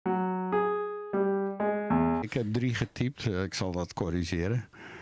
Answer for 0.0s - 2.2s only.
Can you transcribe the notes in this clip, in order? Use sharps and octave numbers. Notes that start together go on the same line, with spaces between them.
F#3
G#4
G3
G#3
E2